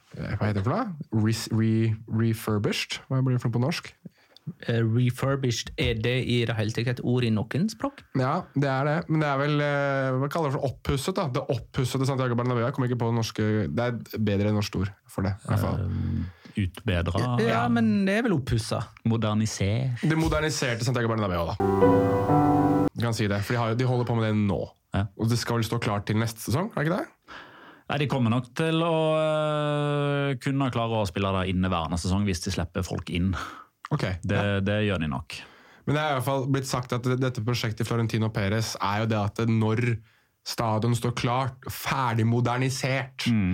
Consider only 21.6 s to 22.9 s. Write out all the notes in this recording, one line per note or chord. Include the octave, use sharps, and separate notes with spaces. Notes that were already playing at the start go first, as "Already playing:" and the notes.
Already playing: G2 F#4 G4
A1 B4
D3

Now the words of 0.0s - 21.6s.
Hva heter det for noe? Re, re, refurbished? Hva blir det for noe på norsk? Eh, Refurbished, er det i det hele tatt et ord i noen språk? Ja, det er det. Men det er vel eh, Hva kaller det for oppusset? da? Det oppussede Santiago Bernabeu. Jeg kom ikke på det norske Det er bedre bedre norsk ord for det. i hvert fall. Utbedra, Ja, men det er vel oppussa. Modernisert. Det moderniserte Santiago Bernabeu, da.